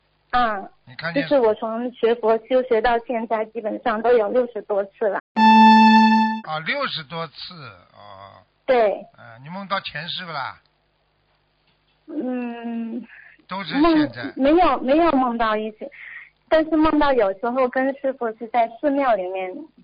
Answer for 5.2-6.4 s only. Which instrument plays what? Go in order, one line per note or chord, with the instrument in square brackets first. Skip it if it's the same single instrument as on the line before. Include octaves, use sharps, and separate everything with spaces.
[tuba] A3 [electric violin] A5